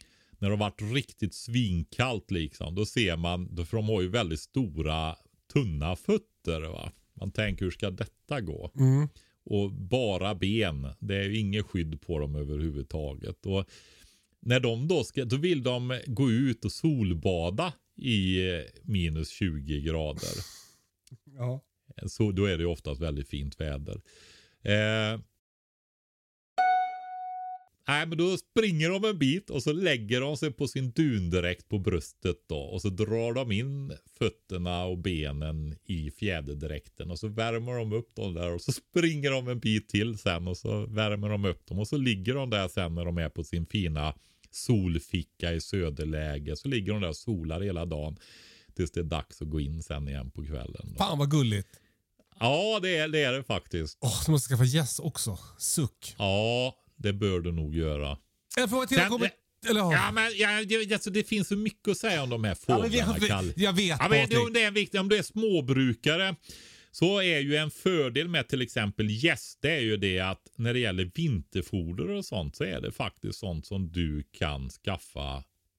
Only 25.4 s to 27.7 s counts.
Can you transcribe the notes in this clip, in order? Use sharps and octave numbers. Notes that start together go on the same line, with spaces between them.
F#5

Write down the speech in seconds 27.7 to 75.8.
nej, men då springer de en bit och så lägger de sig på sin dundräkt på bröstet då. Och så drar de in fötterna och benen i fjäderdräkten. Och så värmer de upp dem där och så springer de en bit till sen och så värmer de upp dem. Och så ligger de där sen när de är på sin fina solficka i söderläge. Så ligger de där och solar hela dagen. Tills det är dags att gå in sen igen på kvällen. Då. Fan vad gulligt. Ja, det är, det är det faktiskt. Åh, så måste jag skaffa gäss också. Suck. Ja, det bör du nog göra. En fråga till. Kommer... Eller ja. Ja, men ja, det, alltså, det finns så mycket att säga om de här Ja, fåglarna, vi- Kalle. jag vet, ja, men, det, det är viktigt. Om du är småbrukare Så är ju en fördel med till exempel gäst, det är ju det att när det gäller vinterfoder och sånt så är det faktiskt sånt som du kan skaffa